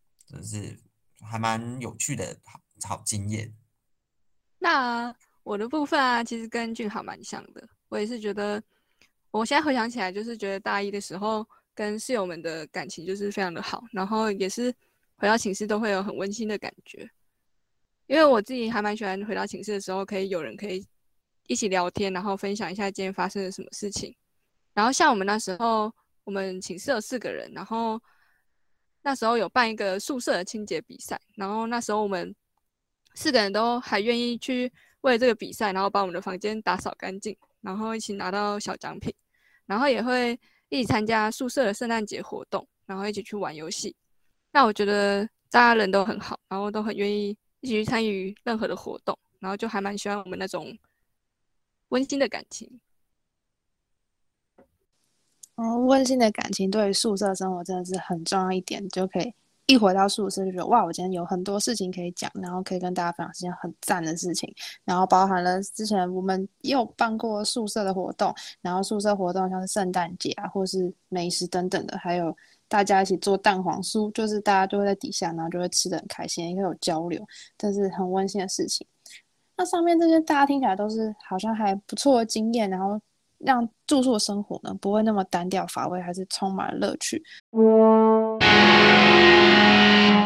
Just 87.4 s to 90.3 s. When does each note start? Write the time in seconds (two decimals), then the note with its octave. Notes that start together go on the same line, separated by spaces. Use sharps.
87.55 A3
88.41 G#3 B3 F4 F#4 G#4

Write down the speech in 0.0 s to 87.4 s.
就是还蛮有趣的好好经验。那我的部分啊，其实跟俊豪蛮像的。我也是觉得，我现在回想起来，就是觉得大一的时候跟室友们的感情就是非常的好，然后也是回到寝室都会有很温馨的感觉。因为我自己还蛮喜欢回到寝室的时候，可以有人可以一起聊天，然后分享一下今天发生了什么事情。然后像我们那时候，我们寝室有四个人，然后那时候有办一个宿舍的清洁比赛，然后那时候我们四个人都还愿意去为了这个比赛，然后把我们的房间打扫干净，然后一起拿到小奖品，然后也会一起参加宿舍的圣诞节活动，然后一起去玩游戏。那我觉得大家人都很好，然后都很愿意一起去参与任何的活动，然后就还蛮喜欢我们那种温馨的感情。哦，温馨的感情对宿舍生活真的是很重要一点，就可以一回到宿舍就觉得哇，我今天有很多事情可以讲，然后可以跟大家分享一件很赞的事情，然后包含了之前我们也有办过宿舍的活动，然后宿舍活动像是圣诞节啊，或是美食等等的，还有大家一起做蛋黄酥，就是大家就会在底下，然后就会吃的很开心，也会有交流，这是很温馨的事情。那上面这些大家听起来都是好像还不错的经验，然后。让住宿生活呢不会那么单调乏味，还是充满乐趣。